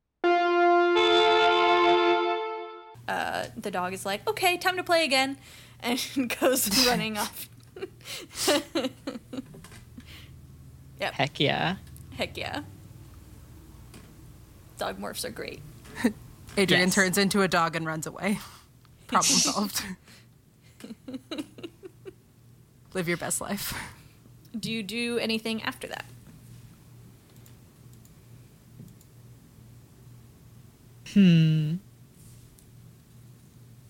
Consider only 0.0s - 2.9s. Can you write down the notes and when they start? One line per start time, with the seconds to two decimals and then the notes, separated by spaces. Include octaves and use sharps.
0.24 F4
0.96 A4